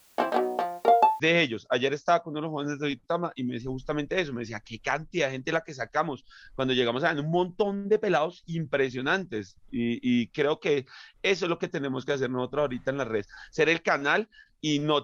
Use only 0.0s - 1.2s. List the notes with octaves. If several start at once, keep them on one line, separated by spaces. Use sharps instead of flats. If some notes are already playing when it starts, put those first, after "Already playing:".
E3 C4 E4
F#3 B3 D#4
F3
A#4 F5
A5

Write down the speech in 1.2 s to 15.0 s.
de ellos. Ayer estaba con uno de los jóvenes de Vitama y me decía justamente eso, me decía, qué cantidad de gente la que sacamos cuando llegamos a un montón de pelados impresionantes. y creo que eso es lo que tenemos que hacer nosotros ahorita en las redes, ser el canal y no